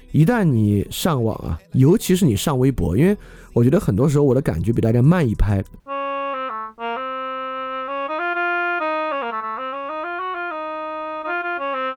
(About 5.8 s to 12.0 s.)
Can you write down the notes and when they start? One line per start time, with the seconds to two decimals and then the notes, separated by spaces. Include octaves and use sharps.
5.88 C#4
6.34 C4
6.50 A3
6.80 A#3
6.96 C4
7.88 C#4
8.09 D#4
8.19 F4
8.35 F4
8.80 D#4
9.12 C#4
9.22 A#3
9.32 A3
9.42 A3
9.58 C4
9.73 C#4
9.89 D#4
10.04 F4
10.20 F#4
10.35 F4
10.51 D#4
11.24 D#4
11.27 F4
11.43 F4
11.59 C#4
11.74 C4